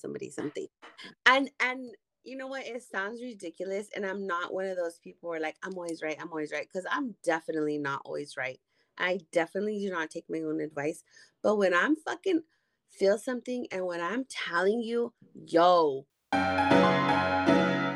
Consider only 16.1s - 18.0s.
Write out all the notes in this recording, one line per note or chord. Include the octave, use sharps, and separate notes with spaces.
F#2 G5
G#5
C#3 F#3 B3 E4
C6
F#2 G#5
C#3 F#3 B3 E4